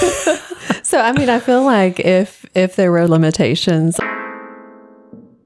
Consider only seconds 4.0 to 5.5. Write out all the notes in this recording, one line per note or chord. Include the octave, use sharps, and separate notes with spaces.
G#3 A3 B3 C4 D#4 E4